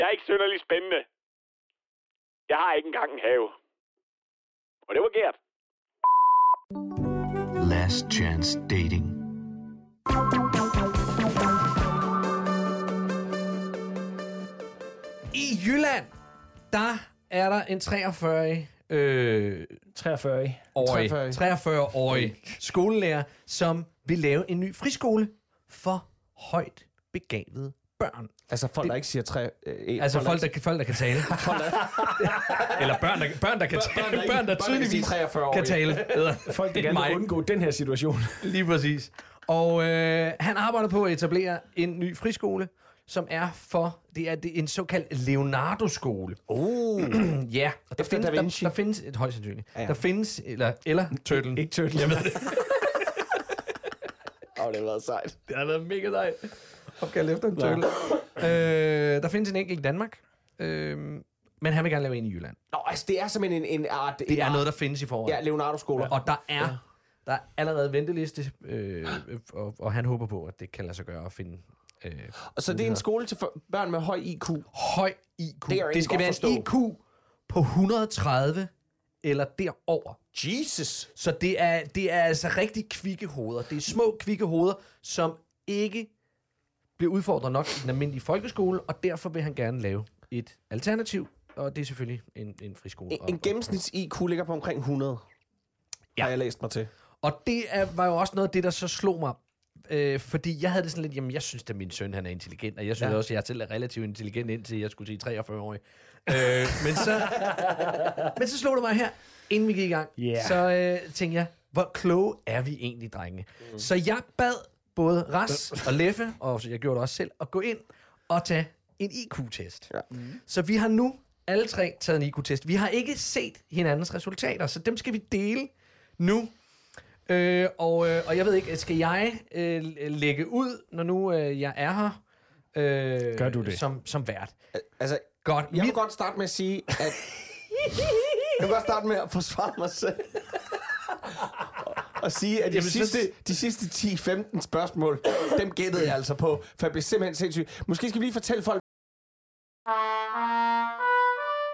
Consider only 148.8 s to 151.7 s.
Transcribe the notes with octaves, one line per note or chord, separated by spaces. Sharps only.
A3
A#3
B4
D5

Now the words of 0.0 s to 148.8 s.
er ikke synderligt spændende. Jeg har ikke engang en have. Og det var Gert. Last Chance Dating. I Jylland, der er der en 43-årig øh, 43. årig, 43. 43-årig skolelærer, som vil lave en ny friskole for højt begavede børn. Altså folk, der ikke siger tre... Øh, Altså folk, der, kan- folk, der kan tale. Eller børn, der, børn, der kan tale. ikke- Børn, der børn, der tydeligvis 43 år. kan tale. Folk, der gerne vil undgå den her situation. Lige præcis. Og øh, han arbejder på at etablere en ny friskole, som er for, det er, det er en såkaldt Leonardo-skole. Oh. Ja, og der Efter findes, Da Vinci. Der, der findes et højst sandsynligt. Ja, ja. Der findes, eller, eller Turtle. Ikke Turtle, jeg ved det. Åh, oh, det har været sejt. Det har været mega sejt. Opkaldt efter en Turtle. øh, der findes en enkelt i Danmark, øh, men han vil gerne lave en i Jylland. Nå, altså det er simpelthen en, en art... Det er noget, der findes i forvejen. Ja, Leonardo-skoler. Og der er, der er allerede venteliste, øh, og, og han håber på, at det kan lade sig gøre at finde øh, Og så det er en skole til for- børn med høj IQ. høj IQ. Det det skal være en IQ på 130 eller derover. Jesus! Så det er, det er altså rigtig kvikke hoveder. Det er små, kvikke hoveder, som ikke bliver udfordret nok i den almindelige folkeskole, og derfor vil han gerne lave et alternativ, og det er selvfølgelig en, en friskole. En, en gennemsnits IQ ligger på omkring 100. Ja. Har jeg læst mig til. Og det er, var jo også noget af det, der så slog mig. Øh, fordi jeg havde det sådan lidt, jamen jeg synes at min søn han er intelligent, og jeg synes ja. også, at jeg selv er relativt intelligent, indtil jeg skulle sige 43 år. Øh, men, så, men så slog det mig her, inden vi gik i gang. Yeah. Så øh, tænkte jeg, hvor kloge er vi egentlig, drenge? Mm. Så jeg bad både Ras og Leffe, og jeg gjorde det også selv, at gå ind og tage en IQ-test. Ja. Mm. Så vi har nu alle tre taget en IQ-test. Vi har ikke set hinandens resultater, så dem skal vi dele nu. Øh, og, øh, og jeg ved ikke, skal jeg øh, lægge ud, når nu øh, jeg er her? Øh, Gør du det? Som, som vært. Altså, Godt. jeg vil Mit, godt starte med at sige, at... jeg vil godt starte med at forsvare mig selv. og sige, at de Jamen, så- sidste, de sidste 10-15 spørgsmål, dem gættede jeg altså på, for jeg blev simpelthen sindssyg. Måske skal vi lige fortælle folk,